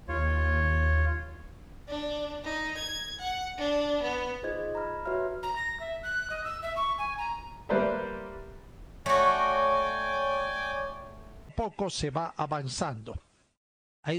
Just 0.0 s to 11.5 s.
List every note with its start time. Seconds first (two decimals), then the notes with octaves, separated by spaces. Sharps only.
0.08 D#2 F4 C#5
1.87 D4
2.43 D#4
2.77 G#6
3.19 F#5
3.57 D4
4.01 B3
4.43 D#4 F4 G#4 C5 D#5 G#6
4.75 A#5 B5 F6
5.05 F#4 B4 C#5 E5 F6
5.43 A#5
5.56 A#6
5.80 E5
6.03 F#6
6.30 D#5
6.44 E6
6.62 E5
6.76 C#6
6.98 G#5
7.18 A#5
7.69 G3 A#3 B4 C5 D5 E5
9.06 A3 F#4 C#5 D5 G5 G#5 C#6